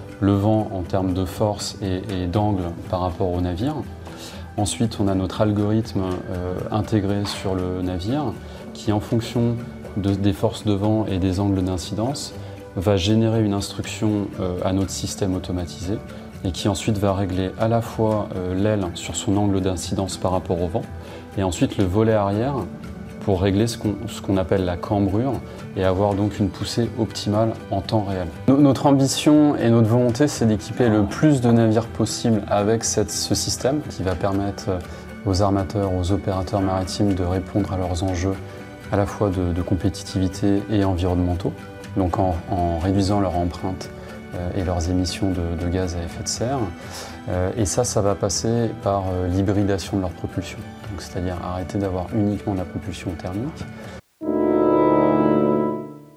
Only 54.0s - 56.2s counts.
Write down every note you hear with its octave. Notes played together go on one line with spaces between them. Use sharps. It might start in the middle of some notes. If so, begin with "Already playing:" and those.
D2 A#2 D#4 E4